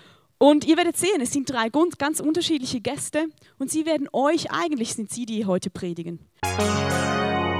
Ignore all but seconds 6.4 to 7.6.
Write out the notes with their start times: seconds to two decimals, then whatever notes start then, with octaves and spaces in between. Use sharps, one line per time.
6.43 F#2 F5 G#5
6.58 G#3 D#5 F#5
6.74 C#3
6.89 F3 D#5 F#5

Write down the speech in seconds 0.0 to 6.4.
Und ihr werdet sehen, es sind drei ganz unterschiedliche Gäste und sie werden euch, eigentlich sind sie, die heute predigen.